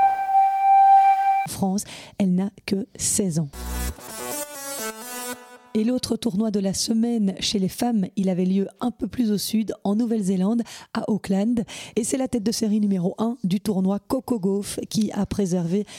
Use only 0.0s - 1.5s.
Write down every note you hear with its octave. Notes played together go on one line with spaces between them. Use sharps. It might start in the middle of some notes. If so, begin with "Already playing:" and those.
Already playing: G5
G5